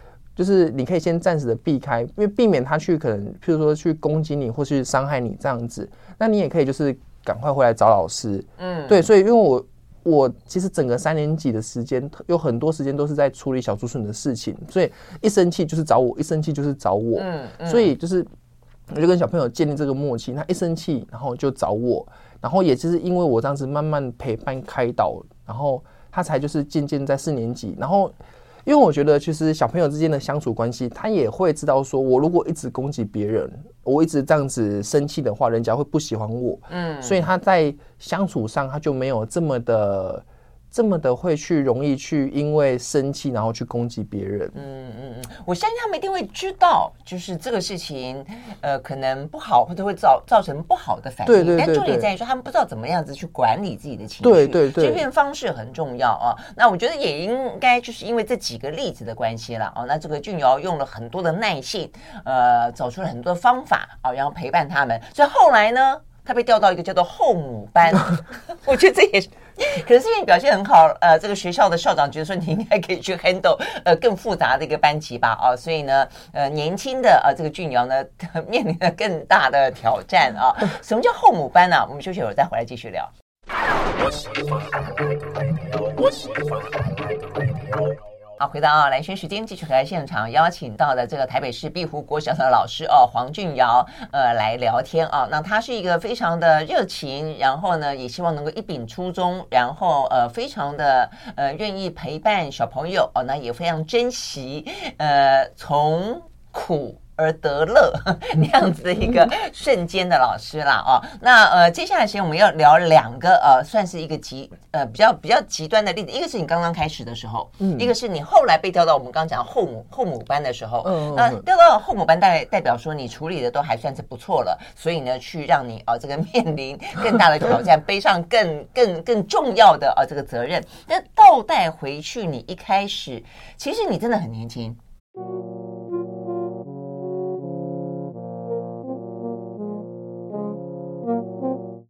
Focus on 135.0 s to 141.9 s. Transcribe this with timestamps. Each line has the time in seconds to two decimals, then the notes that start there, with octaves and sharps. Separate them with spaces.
135.15 A#2 F#3 F#4
135.89 A#2 F#3 F4
136.26 F4
136.62 C#3 F#3
136.99 F#4
137.36 C#3 F3
138.09 A#2 F3
138.46 A#4
138.83 A#2 F#3 C4
139.20 A#3
139.56 A#2 F3 G#3
140.30 C#3 F3 G#3
141.03 A#2 F#3 A#3
141.40 C4